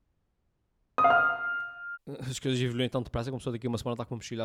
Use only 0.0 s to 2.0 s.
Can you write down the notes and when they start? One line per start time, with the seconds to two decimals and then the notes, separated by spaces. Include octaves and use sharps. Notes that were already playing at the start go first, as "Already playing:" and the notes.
0.98 D#6
1.04 F5
1.10 F6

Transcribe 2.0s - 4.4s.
as coisas evoluem tão depressa como se daqui a uma semana está com uma mochila